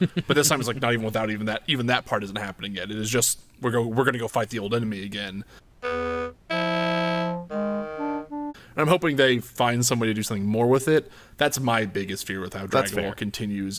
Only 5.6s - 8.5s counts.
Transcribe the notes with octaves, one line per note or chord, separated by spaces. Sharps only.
E2 B3
F3 E4
D#3 G#3
D4
D4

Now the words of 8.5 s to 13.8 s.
And I'm hoping they find somebody to do something more with it. That's my biggest fear with how Dragon Ball continues.